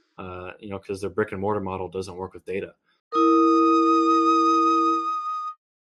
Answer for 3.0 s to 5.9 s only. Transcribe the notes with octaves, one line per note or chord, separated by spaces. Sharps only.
E4 A#4 D#6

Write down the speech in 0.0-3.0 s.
uh, you know, because their brick and mortar model doesn't work with data.